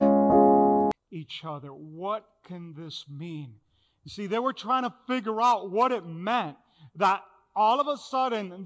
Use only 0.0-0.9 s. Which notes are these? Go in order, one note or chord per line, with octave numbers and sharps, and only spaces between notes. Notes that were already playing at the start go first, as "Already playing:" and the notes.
Already playing: G#3 C#4 F4 G#4
G#3 C#4 F4 G#4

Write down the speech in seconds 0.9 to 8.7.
each other. What can this mean? You see, they were trying to figure out what it meant that all of a sudden